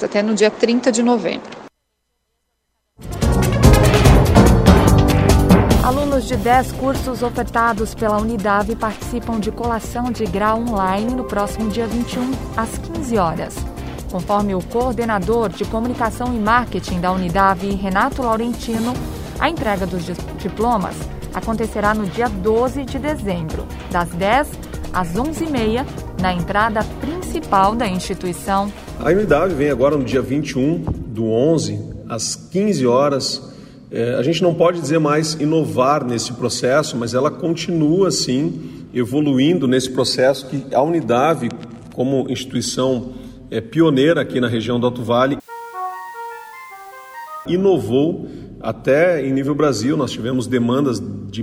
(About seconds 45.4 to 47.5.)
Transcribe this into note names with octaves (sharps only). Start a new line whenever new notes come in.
A#4
F#4
A#5
A#4
A5
C6
G4
C5
A#5
D#5